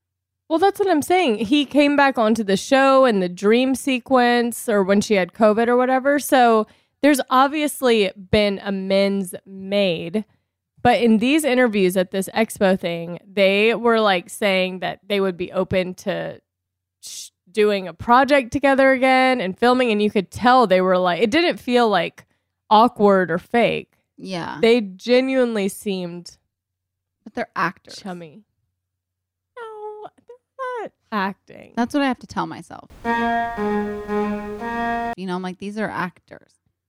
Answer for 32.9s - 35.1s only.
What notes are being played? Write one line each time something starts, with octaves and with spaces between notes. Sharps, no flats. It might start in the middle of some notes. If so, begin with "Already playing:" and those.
A#3
G#3
G#3
A#3